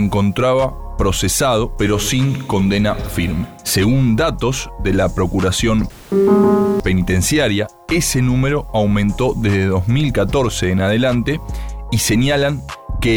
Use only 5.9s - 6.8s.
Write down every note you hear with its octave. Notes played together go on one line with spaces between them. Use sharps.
G3
G#3
G#3